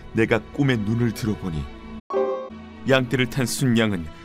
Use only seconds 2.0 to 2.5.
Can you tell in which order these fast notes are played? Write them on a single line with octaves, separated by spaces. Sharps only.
C#6 G4 C5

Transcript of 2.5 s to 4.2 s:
양떼를 탄 순양은